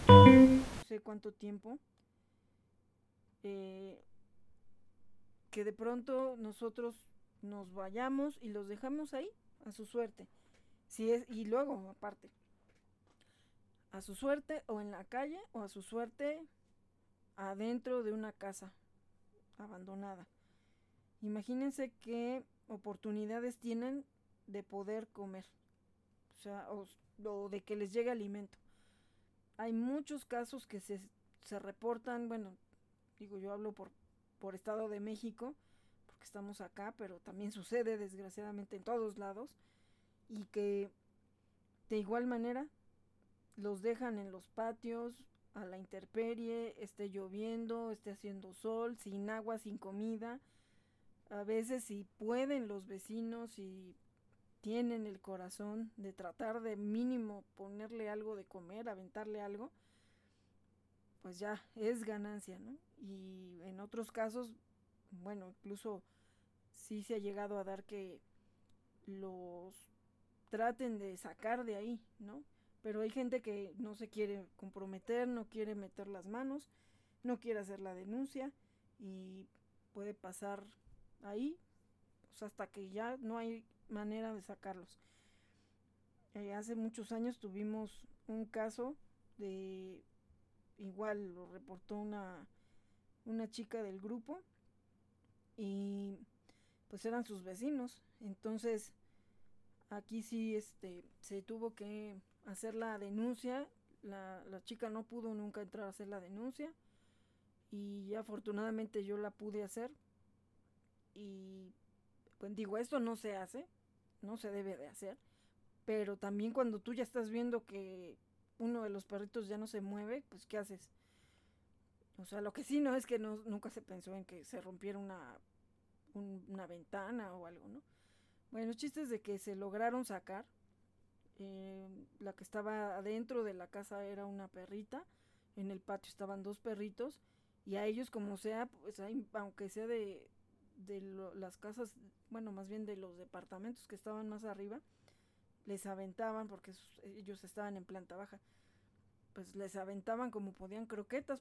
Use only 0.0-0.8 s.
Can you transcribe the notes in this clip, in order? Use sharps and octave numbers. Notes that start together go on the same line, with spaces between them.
G2 B4
C4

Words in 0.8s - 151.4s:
sé cuánto tiempo, eh, que de pronto nosotros nos vayamos y los dejamos ahí a su suerte. Si es, y luego, aparte, a su suerte o en la calle o a su suerte adentro de una casa abandonada. Imagínense qué oportunidades tienen de poder comer, o sea, o, de que les llegue alimento. Hay muchos casos que se, se reportan, bueno, digo, yo hablo por, por Estado de México, porque estamos acá, pero también sucede desgraciadamente en todos lados, y que de igual manera los dejan en los patios a la intemperie, esté lloviendo, esté haciendo sol, sin agua, sin comida. A veces si pueden los vecinos y tienen el corazón de tratar de mínimo ponerle algo de comer, aventarle algo, pues ya es ganancia, ¿no? Y en otros casos, bueno, incluso sí se ha llegado a dar que los traten de sacar de ahí, ¿no? Pero hay gente que no se quiere comprometer, no quiere meter las manos, no quiere hacer la denuncia y puede pasar ahí pues, hasta que ya no hay manera de sacarlos. Eh, hace muchos años tuvimos un caso de igual lo reportó una una chica del grupo y pues eran sus vecinos entonces aquí sí este se tuvo que hacer la denuncia. La, la, chica no pudo nunca entrar a hacer la denuncia. Y afortunadamente yo la pude hacer. Y pues digo, esto no se hace, no se debe de hacer. Pero también cuando tú ya estás viendo que uno de los perritos ya no se mueve, pues ¿qué haces? O sea, lo que sí no es que no, nunca se pensó en que se rompiera una, una ventana o algo, ¿no? Bueno, chistes de que se lograron sacar eh, la que estaba adentro de la casa era una perrita, en el patio estaban dos perritos y a ellos como sea, pues aunque sea de, de las casas, bueno, más bien de los departamentos que estaban más arriba, les aventaban porque ellos estaban en planta baja. Pues les aventaban como podían croquetas,